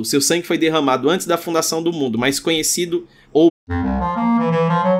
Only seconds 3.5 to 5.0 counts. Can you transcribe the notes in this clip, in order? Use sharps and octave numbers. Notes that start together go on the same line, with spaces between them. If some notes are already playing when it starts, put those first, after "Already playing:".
F2
C2
F3
A#3
E3
E3
F3
F#3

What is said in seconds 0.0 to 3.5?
seu sangue foi derramado antes da fundação do mundo, mas conhecido ou